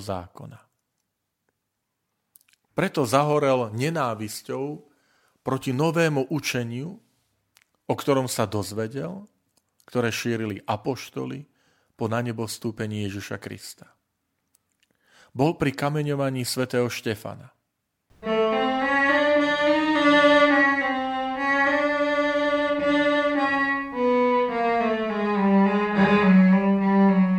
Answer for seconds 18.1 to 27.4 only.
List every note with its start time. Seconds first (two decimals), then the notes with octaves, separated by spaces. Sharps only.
18.24 A3
18.53 C4
18.82 C#4
19.10 D4
19.39 D4
19.67 D#4
19.96 D4
20.53 C#4
20.81 C4
21.38 C#4
21.66 D4
22.81 D4
23.38 C#4
23.95 B3
24.52 A#3
24.81 A3
25.09 G#3
25.37 G3
25.66 G#3
25.95 G#3
26.23 F#3
26.52 G3
26.80 G3
27.08 F#3